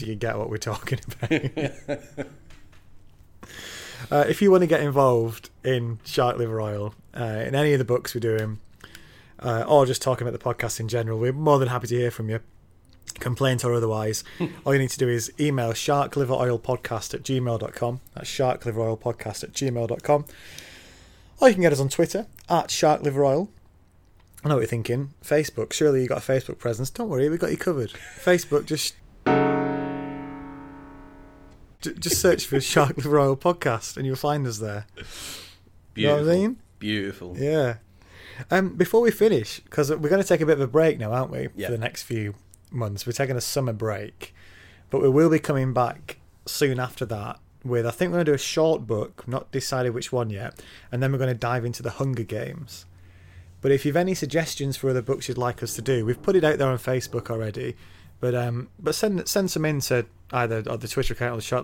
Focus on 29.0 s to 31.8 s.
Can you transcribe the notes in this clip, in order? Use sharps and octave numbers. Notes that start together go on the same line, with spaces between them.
C#3 F#3 D#4 A4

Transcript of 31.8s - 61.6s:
just search for Shark Liver Oil podcast, and you'll find us there. You know beautiful. what I mean? Beautiful. Yeah. Um, before we finish, because we're going to take a bit of a break now, aren't we? Yeah. For the next few months, we're taking a summer break, but we will be coming back soon after that. With I think we're going to do a short book, not decided which one yet, and then we're going to dive into the Hunger Games. But if you've any suggestions for other books you'd like us to do, we've put it out there on Facebook already. But um, but send send some in to either the Twitter account or the Shark